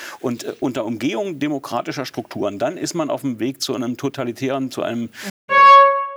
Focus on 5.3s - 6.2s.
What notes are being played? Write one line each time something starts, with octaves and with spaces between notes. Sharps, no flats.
C#5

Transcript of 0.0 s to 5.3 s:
und unter Umgehung demokratischer Strukturen, dann ist man auf dem Weg zu einem totalitären, zu einem, mhm.